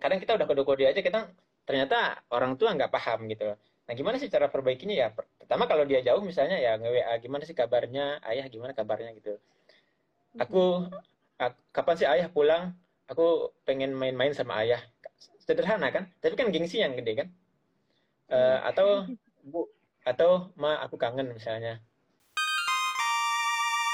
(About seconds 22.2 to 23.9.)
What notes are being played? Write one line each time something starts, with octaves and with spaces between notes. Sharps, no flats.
D#6 G6
G6
F6
C6 D#6
C6
A#5 D6